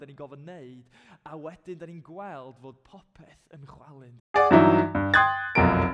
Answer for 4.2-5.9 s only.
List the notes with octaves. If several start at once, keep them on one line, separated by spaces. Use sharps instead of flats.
G#4 D5 F#5
G2 E3 F#3 D#4 E4
G2
G5 C6 D#6 F#6 G#6 A6
F1 B1 F#2 F3 A#4 D7